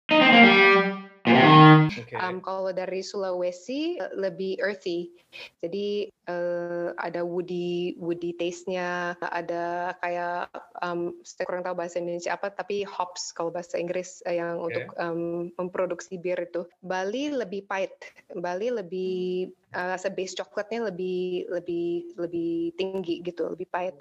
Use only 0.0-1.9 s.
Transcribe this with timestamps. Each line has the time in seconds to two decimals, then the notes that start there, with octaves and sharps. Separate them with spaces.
0.11 D#4
0.21 C4
0.32 A#3
0.43 G3
1.27 A#2
1.35 C3
1.43 D#3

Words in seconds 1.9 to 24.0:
Okay. Um, kalau dari Sulawesi lebih earthy, jadi uh, ada woody woody taste-nya, ada kayak um, saya kurang tahu bahasa Indonesia apa, tapi hops kalau bahasa Inggris uh, yang okay. untuk um, memproduksi bir itu. Bali lebih pahit, Bali lebih uh, rasa base coklatnya lebih lebih lebih tinggi gitu, lebih pahit.